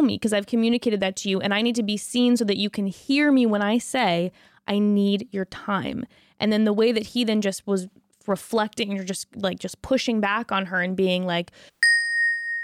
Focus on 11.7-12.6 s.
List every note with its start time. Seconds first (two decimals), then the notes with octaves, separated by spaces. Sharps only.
11.83 A#6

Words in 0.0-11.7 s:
me because I've communicated that to you. And I need to be seen so that you can hear me when I say, I need your time. And then the way that he then just was reflecting you're just like just pushing back on her and being like